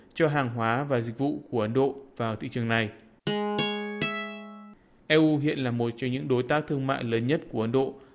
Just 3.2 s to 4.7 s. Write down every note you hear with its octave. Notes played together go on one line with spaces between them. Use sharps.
G#3
C#5
E5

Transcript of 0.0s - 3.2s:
cho hàng hóa và dịch vụ của Ấn Độ vào thị trường này.